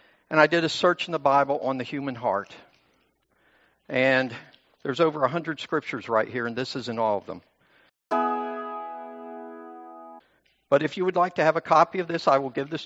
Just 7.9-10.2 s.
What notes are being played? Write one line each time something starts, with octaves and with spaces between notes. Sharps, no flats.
B3 E4 G#4 E5